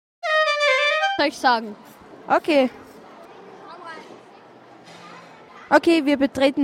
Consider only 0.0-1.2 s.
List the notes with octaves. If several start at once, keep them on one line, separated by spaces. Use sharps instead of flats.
F5
D#5
D5
D5
C5
D5
D#5
G5